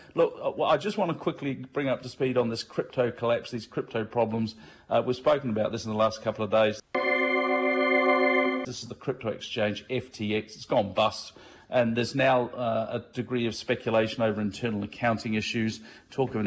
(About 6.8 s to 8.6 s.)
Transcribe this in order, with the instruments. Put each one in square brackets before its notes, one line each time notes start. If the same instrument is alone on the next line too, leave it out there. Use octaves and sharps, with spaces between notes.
[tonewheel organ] C4 F#4 D5 C6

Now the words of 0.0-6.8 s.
Look, uh, I just want to quickly bring up to speed on this crypto collapse, these crypto problems. Uh, we've spoken about this in the last couple of days.